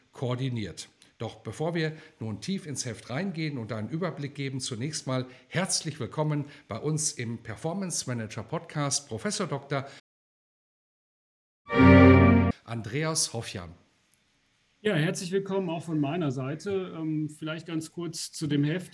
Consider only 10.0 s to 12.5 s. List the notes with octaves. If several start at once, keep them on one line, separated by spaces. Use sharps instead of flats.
F#2 C3 G4 A#4 D5
A#3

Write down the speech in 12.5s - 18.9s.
Andreas Hoffjan. Ja, herzlich willkommen auch von meiner Seite. Ähm, vielleicht ganz kurz zu dem Heft.